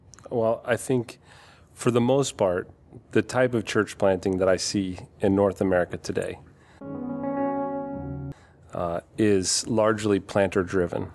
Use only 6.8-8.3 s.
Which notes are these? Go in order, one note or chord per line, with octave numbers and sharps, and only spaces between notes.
F#2 D#3 G#3 C#4
B3
C#4
C#4
C#4 F#4
D#2 C#3 F#3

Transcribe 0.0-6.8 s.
Well, I think for the most part, the type of church planting that I see in North America today